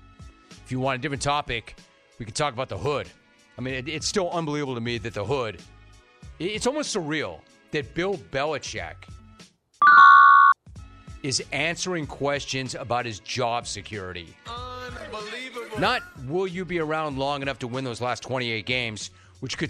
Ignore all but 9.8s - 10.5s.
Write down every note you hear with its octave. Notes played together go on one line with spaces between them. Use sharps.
D6
F#6
F6
C#6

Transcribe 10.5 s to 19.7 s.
is answering questions about his job security. Unbelievable. Not will you be around long enough to win those last 28 games, which could